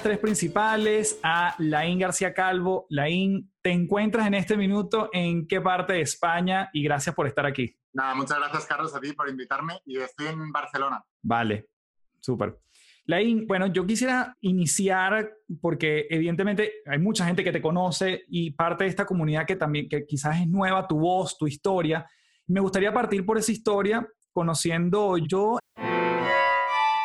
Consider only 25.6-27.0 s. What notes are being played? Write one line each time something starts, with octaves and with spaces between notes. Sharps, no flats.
B2 F3 A3 C4
C#5 D#5 F5 F#5 B5
A5 B5 D6